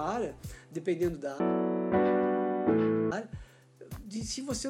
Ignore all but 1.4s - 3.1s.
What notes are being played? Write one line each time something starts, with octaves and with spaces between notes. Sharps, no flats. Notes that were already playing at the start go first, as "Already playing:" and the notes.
Already playing: F#3 B3 E4 A4 D5
G3 B3 D4 F#4 B4
A2 E3 A3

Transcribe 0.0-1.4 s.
área, dependendo da